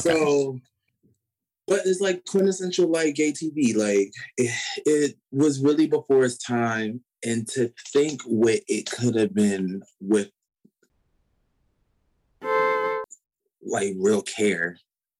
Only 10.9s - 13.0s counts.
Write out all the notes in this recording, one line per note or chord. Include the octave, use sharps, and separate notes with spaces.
A4 C5